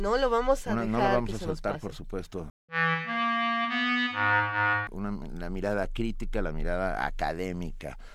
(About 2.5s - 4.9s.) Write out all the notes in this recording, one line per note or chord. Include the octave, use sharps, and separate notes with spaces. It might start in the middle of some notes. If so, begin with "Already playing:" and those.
E3
A#3
B3
G#2
G#2